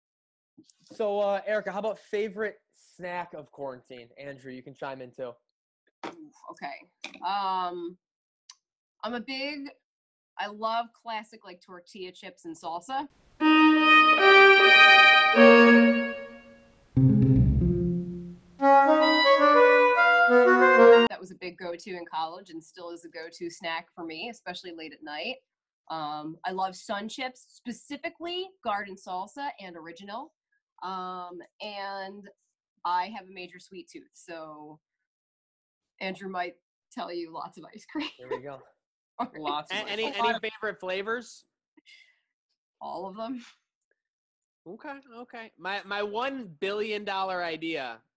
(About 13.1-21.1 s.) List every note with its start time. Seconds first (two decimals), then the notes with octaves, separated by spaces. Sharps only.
13.42 D#4
13.78 D#5
14.19 G4 G5
14.62 D#5 G5
15.35 A#3 C#5
16.97 C3
17.09 G#3
17.22 C3
17.36 B1
17.48 C#2
17.61 F3
18.62 C#4
18.87 D#4
19.01 B5
19.25 C#5
19.39 D4
19.55 B4
19.97 F5
20.30 B3
20.46 F#4
20.61 C5
20.77 A#3
20.92 A#5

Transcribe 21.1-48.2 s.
That was a big go-to in college, and still is a go-to snack for me, especially late at night. Um, I love sun chips, specifically garden salsa and original. Um, and I have a major sweet tooth, so Andrew might tell you lots of ice cream. There we go. Lots of A- any cream. any favorite flavors? All of them. Okay, okay. My my one billion dollar idea,